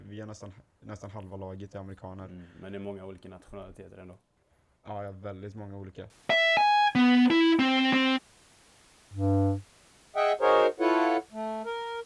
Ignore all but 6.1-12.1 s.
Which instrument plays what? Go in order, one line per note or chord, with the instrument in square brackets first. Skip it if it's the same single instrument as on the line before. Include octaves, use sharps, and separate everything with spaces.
[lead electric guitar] E5
G#5
B3
E4
C4
C4
[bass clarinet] G2
[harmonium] G#4 D#5 E5 F#5 G5
D#4 F#4 G#4 A#4 C5 C#5
E4 F4 A4 B4 C#5 F#5
A3
A#4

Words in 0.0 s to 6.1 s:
Vi är nästan, nästan halva laget är amerikaner. Mm. Men det är många olika nationaliteter ändå. Ja, ja, väldigt många olika.